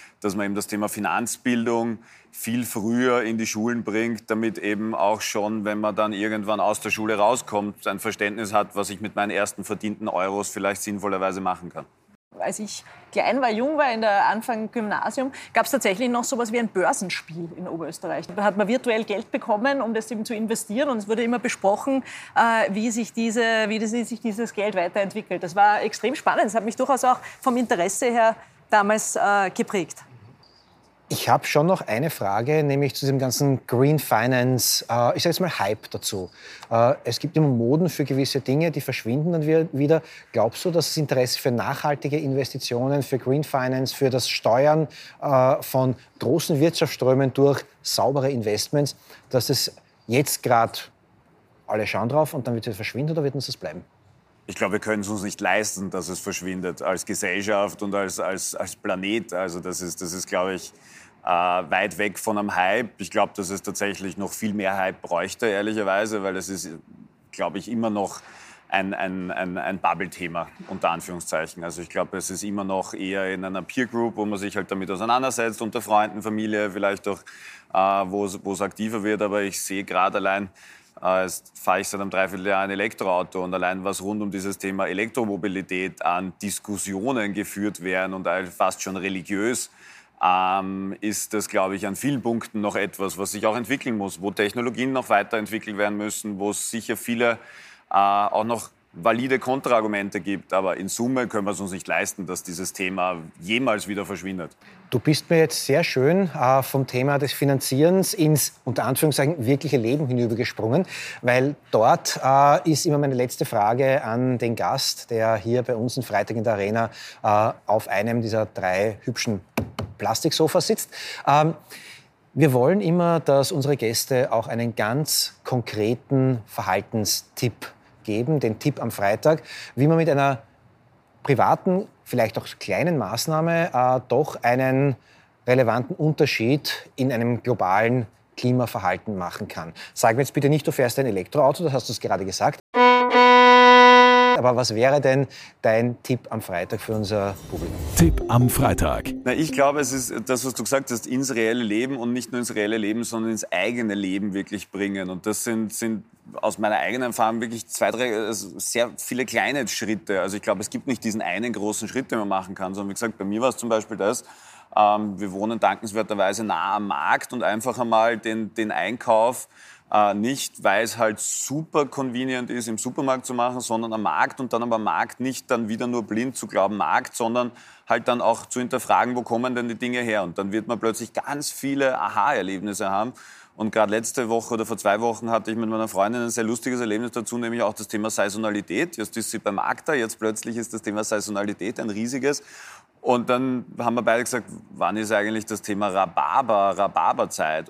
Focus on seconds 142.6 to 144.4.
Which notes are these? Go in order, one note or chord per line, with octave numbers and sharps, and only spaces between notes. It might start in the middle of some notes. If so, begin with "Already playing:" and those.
B3
B3